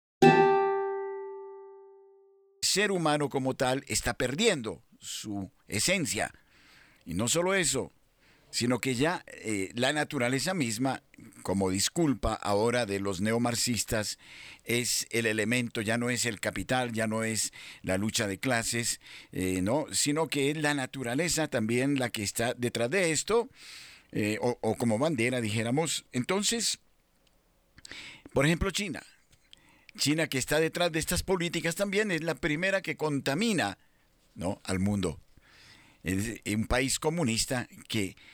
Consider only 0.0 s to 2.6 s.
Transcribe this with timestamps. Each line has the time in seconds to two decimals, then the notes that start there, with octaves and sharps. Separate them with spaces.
0.22 G4 A5